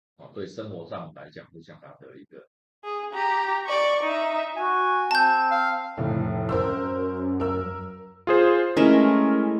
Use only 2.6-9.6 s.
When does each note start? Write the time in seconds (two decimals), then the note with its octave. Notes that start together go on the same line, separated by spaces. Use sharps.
2.84 G#4
3.14 G4 A#5
3.66 D5 C#6
4.04 D#4 E5
4.57 F#4 G#5
5.11 C4 A5 G6
5.51 F5
5.97 F1 A2
6.49 F#2 A#4 C5 E6
7.40 A#4 E6
8.27 F4 G#4 C5
8.77 E3 G#3 A3 C#4 A#4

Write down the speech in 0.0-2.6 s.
啊，对生活上来讲是相当的一个